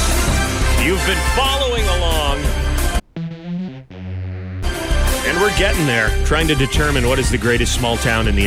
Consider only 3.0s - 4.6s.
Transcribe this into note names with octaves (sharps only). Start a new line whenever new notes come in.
E3
E3
F3
F#3
C3
F#2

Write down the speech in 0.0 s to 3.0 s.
You've been following along,